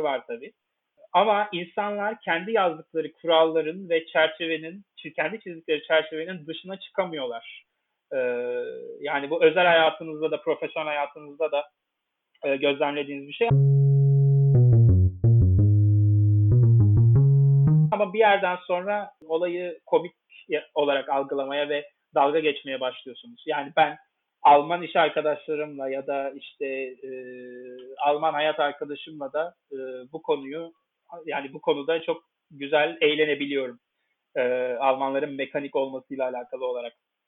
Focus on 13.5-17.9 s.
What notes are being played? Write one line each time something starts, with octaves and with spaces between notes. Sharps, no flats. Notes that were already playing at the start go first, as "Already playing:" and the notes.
C#3
B2
A#2
F#2
A#2
F#2
G#2
B2
A#2
G#2
A#2
C#3
D#3